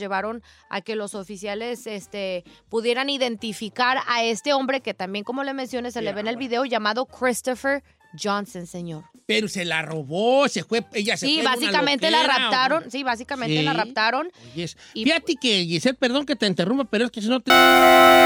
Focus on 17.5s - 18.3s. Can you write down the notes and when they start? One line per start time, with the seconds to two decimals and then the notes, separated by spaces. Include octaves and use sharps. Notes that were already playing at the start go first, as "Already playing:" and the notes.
Already playing: C4 F4 E5 F#5
17.81 E5 F#5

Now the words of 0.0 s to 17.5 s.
llevaron a que los oficiales este, pudieran identificar a este hombre que también, como le mencioné, se le ve en el video llamado Christopher Johnson, señor. Pero se la robó, se fue, ella se Sí, fue en una básicamente la raptaron. ¿o? Sí, básicamente Sí. la raptaron. Oye, Y- Fíjate que, Giselle, perdón que te interrumpa, pero es que si no te